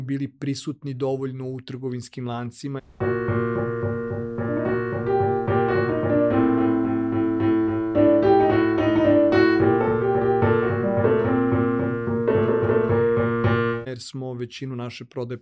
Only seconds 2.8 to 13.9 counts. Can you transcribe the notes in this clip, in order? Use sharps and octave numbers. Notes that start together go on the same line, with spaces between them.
A#2 F#4
A#2
A#2
A#2
A#2
A#2
D4
D#4
A#2 F#4
A#2
G4
A#2
A#2 G4
F#4
A#2
D#4
A#2
D4
A2 C4
A2
A2
A2
A2
A2
A2 D4
A2 G4
D#4
A2 F#4
A2 D#4
D#4
A2 D4
A2 F#4
A#2 G4
A4
A#2
G4
A#2
G4
A#2 A4
F#4
A#2
G3
A#2
A3
A#3
A#2 C4
A#2
A#2
A#2 A#3
A3
A#2
A3
A#2
A3
A#2 A#3
A#2
A#2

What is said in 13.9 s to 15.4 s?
jer smo većinu naše prodaje